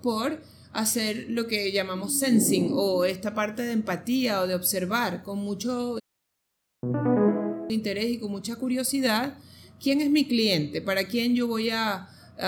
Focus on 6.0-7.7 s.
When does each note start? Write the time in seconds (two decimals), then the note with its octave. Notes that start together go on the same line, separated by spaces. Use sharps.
6.83 B2
6.94 D4
7.05 B3
7.17 G#3
7.28 E4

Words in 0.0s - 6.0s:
por hacer lo que llamamos sensing o esta parte de empatía o de observar con mucho